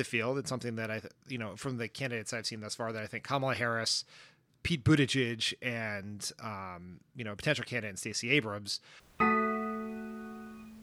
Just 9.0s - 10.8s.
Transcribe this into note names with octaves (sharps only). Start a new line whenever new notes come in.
A3 F#4 A4 D#6 B6 D#7